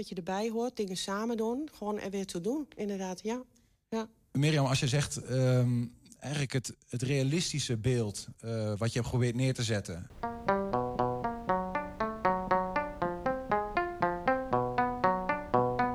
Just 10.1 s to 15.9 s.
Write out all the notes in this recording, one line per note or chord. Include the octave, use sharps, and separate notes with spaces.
A#3
G3
B2
B2
A#3
F#3
D4
A3
F#3
F#3
D4
F3
C4
G#3
F4
F3
C4
B2
B3
F#3
D4
B2
B3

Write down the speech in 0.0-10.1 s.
dat je erbij hoort, dingen samen doen. Gewoon er weer toe doen, inderdaad, ja. ja. Mirjam, als je zegt ehm, eigenlijk het, het realistische beeld eh, wat je hebt geprobeerd neer te zetten,